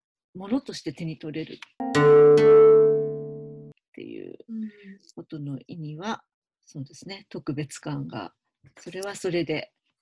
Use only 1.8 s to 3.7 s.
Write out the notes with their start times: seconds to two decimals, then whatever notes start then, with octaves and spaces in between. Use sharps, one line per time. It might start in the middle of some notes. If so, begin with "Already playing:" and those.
Already playing: A#3 C4
1.95 D3
2.37 A3